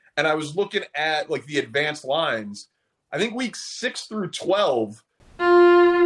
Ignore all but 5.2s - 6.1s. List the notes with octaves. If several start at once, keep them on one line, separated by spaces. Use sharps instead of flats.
F4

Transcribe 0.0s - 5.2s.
And I was looking at like the advanced lines. I think weeks 6 through 12,